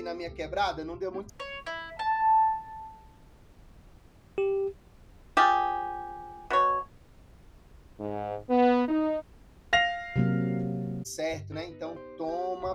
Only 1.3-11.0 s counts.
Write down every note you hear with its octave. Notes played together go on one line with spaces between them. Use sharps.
C#5
E4
A5
G4
F3 G4 G#4
B2 C#5
G#2
B3
D#4
F5 A#6 F7
C3 F#3 A#3